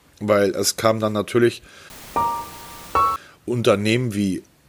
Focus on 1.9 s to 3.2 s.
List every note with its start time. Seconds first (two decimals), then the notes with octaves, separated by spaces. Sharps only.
2.16 A#5 D6
2.95 C#6 E6